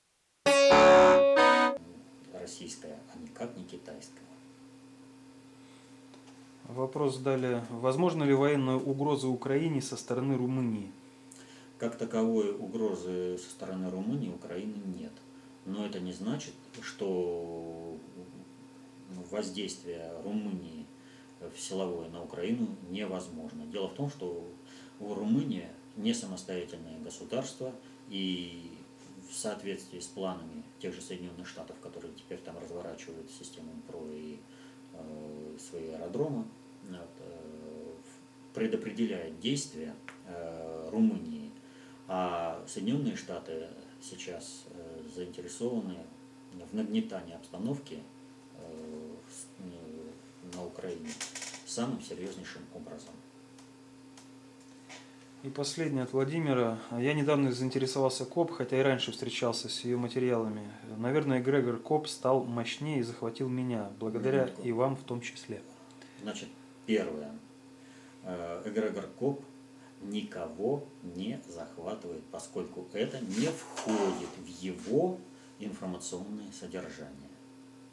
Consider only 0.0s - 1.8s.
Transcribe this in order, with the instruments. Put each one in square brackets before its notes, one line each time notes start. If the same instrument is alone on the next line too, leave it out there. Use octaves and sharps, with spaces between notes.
[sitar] C#4
[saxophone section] D2 F#3
B3 D#4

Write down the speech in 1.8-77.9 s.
российская, а никак не китайская. Вопрос далее. Возможно ли военная угроза Украине со стороны Румынии? Как таковой угрозы со стороны Румынии Украины нет. Но это не значит, что воздействие Румынии в силовое на Украину невозможно. Дело в том, что у Румынии не самостоятельное государство, и в соответствии с планами тех же Соединенных Штатов, которые теперь там разворачивают систему ПРО и э, свои аэродромы, предопределяет действия э, Румынии А Соединенные Штаты сейчас э, заинтересованы в нагнетании обстановки э, на Украине самым серьезнейшим образом. И последнее от Владимира. Я недавно заинтересовался КОБ, хотя и раньше встречался с ее материалами. Наверное, эгрегор КОБ стал мощнее и захватил меня, благодаря Минутку. и вам в том числе. Значит, первое. Э, Эгрегор КОБ никого не захватывает, поскольку это не входит в его информационное содержание.